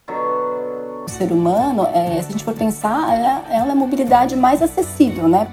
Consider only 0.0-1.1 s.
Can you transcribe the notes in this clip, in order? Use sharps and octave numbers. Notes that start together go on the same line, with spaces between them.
B2 D3 F#3